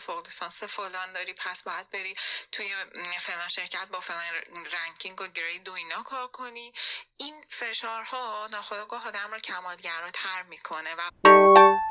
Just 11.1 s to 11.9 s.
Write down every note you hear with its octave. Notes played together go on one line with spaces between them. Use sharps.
G3 D#4 G4 A4 C#6
G5 A5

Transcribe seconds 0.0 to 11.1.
فوق لیسانس فلان داری پس باید بری توی فلان شرکت با فلان رنکینگ و گرید و اینا کار کنی. این فشارها ناخودآگاه آدم رو کمالگراتر می‌کنه و